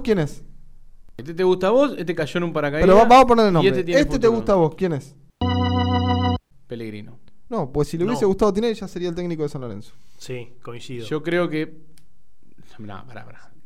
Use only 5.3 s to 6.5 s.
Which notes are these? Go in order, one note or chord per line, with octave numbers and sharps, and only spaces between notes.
F#2 B3 B5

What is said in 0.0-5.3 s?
¿Quién es? Este te gusta a vos, este cayó en un paracaídas. Pero va- vamos a ponerle y nombre. Este, Este, te gusta a vos, ¿quién es?